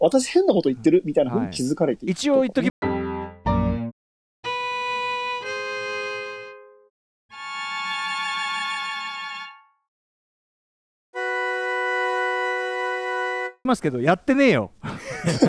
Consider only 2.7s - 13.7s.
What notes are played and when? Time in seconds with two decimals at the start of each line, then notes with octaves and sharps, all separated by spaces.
2.82 F2 G3 B6
3.46 A#1 F#2 A#2 D5 A#5
4.44 B4
5.43 G#4 C5
7.34 G#5 A5 C#6 F6 A6
11.15 F#4 B4 B5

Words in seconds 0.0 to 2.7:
私変なこと言ってる？みたいなふうに気づかれていく一応言っときす。